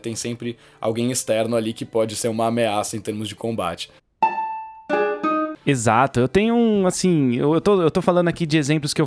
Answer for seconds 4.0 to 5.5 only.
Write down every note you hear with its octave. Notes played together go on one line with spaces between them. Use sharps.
A5
D4 G#4
D#4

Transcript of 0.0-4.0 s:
Tem sempre alguém externo ali que pode ser uma ameaça em termos de combate.